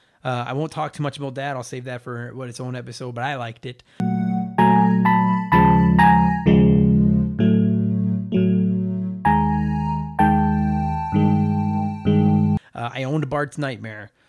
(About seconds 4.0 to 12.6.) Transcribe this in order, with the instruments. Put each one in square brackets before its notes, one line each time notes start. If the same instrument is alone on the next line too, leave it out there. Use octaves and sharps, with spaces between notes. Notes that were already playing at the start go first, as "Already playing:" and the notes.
Already playing: [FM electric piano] A#2 F#3 A3 F#5
A#2 F#3 A3 G#5 A#5
A5 B5
D#2 C#3 F3 G#3 A5 B5
G#5 A#5
D#2 C#3 F3 G#3
A2 F#3 A3
A2 F#3 A3
D#2 D#3 G#3 G#5 A#5
D#2 D#3 G#3 G5 A5
G2 D#3 G#3
G2 D#3 G#3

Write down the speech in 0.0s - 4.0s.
Uh, I won't talk too much about that. I'll save that for what its own episode. But I liked it.